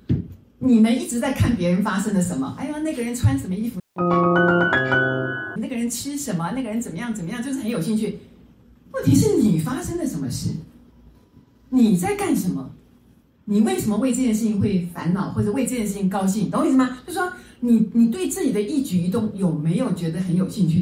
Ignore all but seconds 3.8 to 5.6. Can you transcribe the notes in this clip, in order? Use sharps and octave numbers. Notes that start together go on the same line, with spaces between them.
F3 D#6
C#6
D#6
F#6
F6
F#6
C3 G#6
F#6